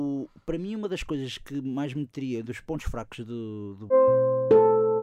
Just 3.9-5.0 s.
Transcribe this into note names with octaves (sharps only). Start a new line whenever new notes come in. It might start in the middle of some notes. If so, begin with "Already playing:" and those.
Already playing: A3 C5
B2
A3 A4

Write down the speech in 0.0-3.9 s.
O- para mim, uma das coisas que mais me teria dos pontos fracos do, do